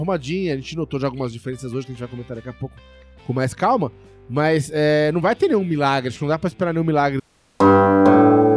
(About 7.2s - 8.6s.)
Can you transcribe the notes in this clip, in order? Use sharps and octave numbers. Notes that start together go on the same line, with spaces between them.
G2
A2